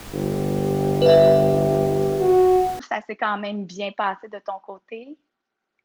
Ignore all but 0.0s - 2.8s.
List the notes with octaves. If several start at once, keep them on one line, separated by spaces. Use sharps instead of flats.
G1 G4
B4 E5
F#4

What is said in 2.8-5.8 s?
ça s'est quand même bien passé de ton côté?